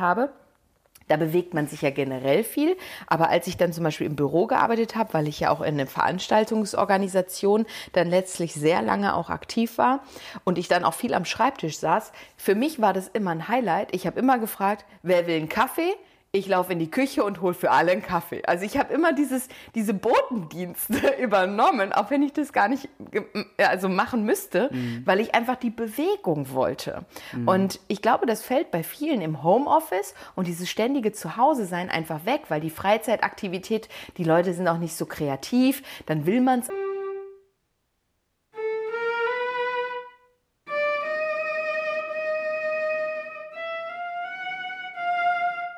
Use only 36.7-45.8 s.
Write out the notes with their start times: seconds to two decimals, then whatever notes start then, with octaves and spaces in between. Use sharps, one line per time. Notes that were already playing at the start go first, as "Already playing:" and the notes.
Already playing: G4
38.55 A4
38.91 A#4
39.26 B4
40.69 D5
41.04 D#5
42.11 D#5
43.54 E5
43.89 F5
44.24 F#5
44.96 F5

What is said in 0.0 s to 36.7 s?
habe, da bewegt man sich ja generell viel. Aber als ich dann zum Beispiel im Büro gearbeitet habe, weil ich ja auch in einer Veranstaltungsorganisation dann letztlich sehr lange auch aktiv war und ich dann auch viel am Schreibtisch saß, für mich war das immer ein Highlight. Ich habe immer gefragt, wer will einen Kaffee? Ich laufe in die Küche und hole für alle einen Kaffee. Also ich habe immer dieses, diese Botendienste übernommen, auch wenn ich das gar nicht also machen müsste, mhm. weil ich einfach die Bewegung wollte. Mhm. Und ich glaube, das fällt bei vielen im Homeoffice und dieses ständige Zuhause sein einfach weg, weil die Freizeitaktivität, die Leute sind auch nicht so kreativ, dann will man es